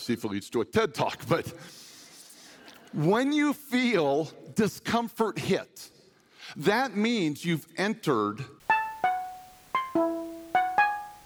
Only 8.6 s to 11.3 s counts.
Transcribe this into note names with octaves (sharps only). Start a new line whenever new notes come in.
A5
F#5
C6
E4
F#5
G#5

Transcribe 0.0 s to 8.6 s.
see if it leads to a TED talk, but when you feel discomfort hit, that means you've entered